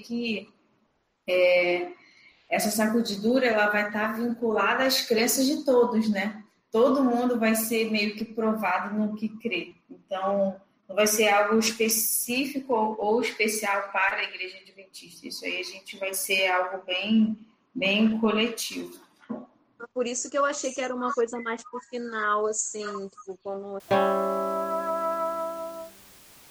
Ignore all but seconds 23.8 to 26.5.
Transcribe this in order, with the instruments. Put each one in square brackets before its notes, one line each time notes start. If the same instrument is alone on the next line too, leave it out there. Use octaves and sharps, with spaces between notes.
[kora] G3 C#4 [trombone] E4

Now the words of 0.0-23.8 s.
que é, essa sacudidura ela vai estar vinculada às crenças de todos, né? Todo mundo vai ser meio que provado no que crê. Então, não vai ser algo específico ou especial para a igreja adventista. Isso aí a gente vai ser algo bem, bem coletivo. Por isso que eu achei que era uma coisa mais pro final, assim, tipo, como